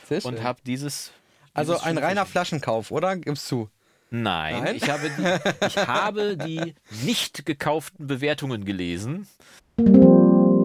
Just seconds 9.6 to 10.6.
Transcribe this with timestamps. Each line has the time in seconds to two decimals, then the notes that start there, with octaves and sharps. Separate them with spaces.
9.79 A#3
9.86 G3
9.94 C4
10.02 F3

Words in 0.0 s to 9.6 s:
und habe dieses. Also dieses ein schöne reiner Flaschenkauf, oder? Gibst du? Nein, Nein? Ich, habe die, ich habe die nicht gekauften Bewertungen gelesen.